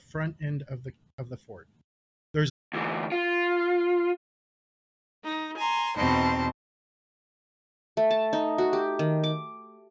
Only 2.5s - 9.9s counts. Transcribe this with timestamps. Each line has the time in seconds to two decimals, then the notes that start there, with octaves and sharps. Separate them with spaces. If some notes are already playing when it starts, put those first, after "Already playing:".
2.73 D2 E3
3.12 F4
5.24 D#4
5.57 G#5 A#5 C6
5.96 E2 B2 C4 D#4 C5 A5
7.97 A3
8.11 A5
8.33 D#4
8.58 F#4
8.73 G4
8.99 D#3
9.24 D6